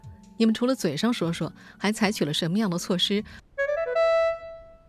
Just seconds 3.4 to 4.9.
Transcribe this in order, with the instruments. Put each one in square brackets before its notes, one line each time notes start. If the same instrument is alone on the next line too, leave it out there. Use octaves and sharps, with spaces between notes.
[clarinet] C#5
D5
E5
B4
E5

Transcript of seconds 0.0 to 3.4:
你们除了嘴上说说，还采取了什么样的措施